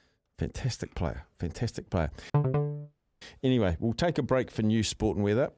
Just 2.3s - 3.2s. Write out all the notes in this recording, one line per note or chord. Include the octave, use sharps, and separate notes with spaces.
D3
C3
D3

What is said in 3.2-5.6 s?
Anyway, we'll take a break for news, sport, and weather.